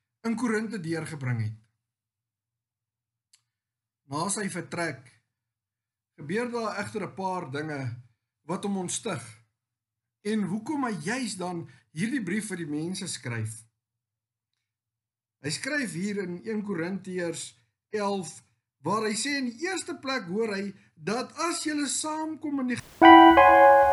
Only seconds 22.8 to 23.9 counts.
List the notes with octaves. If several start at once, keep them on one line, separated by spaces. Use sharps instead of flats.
E4 F#5 G5 B5
C#5 F#5 G#5 C6